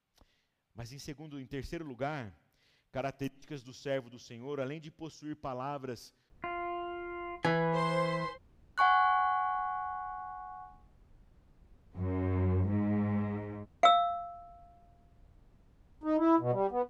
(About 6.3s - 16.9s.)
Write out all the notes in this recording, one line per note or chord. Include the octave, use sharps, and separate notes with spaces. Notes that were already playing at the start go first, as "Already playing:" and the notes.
F4
E3 B4 G#5
C5 C6
F#5 G#5 C#6 F#6
F#2
G#2
F5 E6
D#4
E4
B2
G3
B3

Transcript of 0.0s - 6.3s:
Mas em segundo, em terceiro lugar, características do servo do Senhor, além de possuir palavras